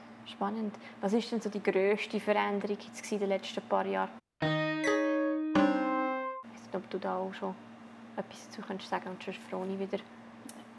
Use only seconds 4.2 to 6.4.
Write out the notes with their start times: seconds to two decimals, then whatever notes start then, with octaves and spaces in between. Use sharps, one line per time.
4.42 D#3 D#4 D#5
4.84 G#4 C#5 A#6 B6
5.55 G3 C4 D4 C5 C#5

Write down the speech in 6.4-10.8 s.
Ich weiß nicht, ob du da auch schon etwas dazu kannst sagen und sonst Froni wieder